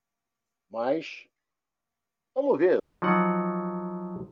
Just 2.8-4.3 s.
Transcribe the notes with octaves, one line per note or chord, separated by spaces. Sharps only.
F3 F#3 D#4 F#5